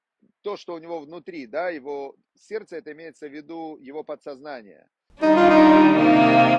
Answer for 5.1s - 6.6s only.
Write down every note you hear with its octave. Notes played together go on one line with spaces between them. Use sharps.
D#3 G3 D4 D#4
F4
D#4
C3 D#3 A#3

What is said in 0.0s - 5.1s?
то, что у него внутри, да, его сердце, это имеется в виду его подсознание.